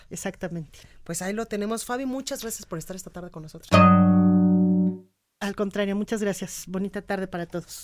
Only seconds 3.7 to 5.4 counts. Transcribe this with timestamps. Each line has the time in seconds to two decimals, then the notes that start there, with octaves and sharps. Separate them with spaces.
3.71 G2 F#3 D#5